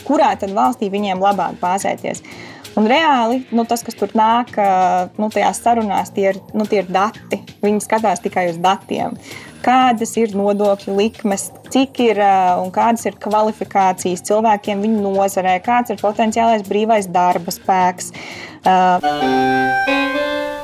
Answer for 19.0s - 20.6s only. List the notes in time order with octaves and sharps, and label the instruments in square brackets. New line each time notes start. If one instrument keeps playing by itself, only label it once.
[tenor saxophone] D3 [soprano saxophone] F#5
[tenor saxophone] C3 [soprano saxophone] G5
[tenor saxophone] C#4 [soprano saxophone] C5
[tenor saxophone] D4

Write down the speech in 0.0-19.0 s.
kurā tad valstī viņiem labāk bāzēties. Un reāli nu, tas, kas tur nāk, nu, tajās sarunās, tie ir, nu, tie ir dati. Viņi skatās tikai uz datiem kādas ir nodokļu likmes, cik ir un kādas ir kvalifikācijas cilvēkiem viņu nozarē, kāds ir potenciālais brīvais darba spēks. Uh,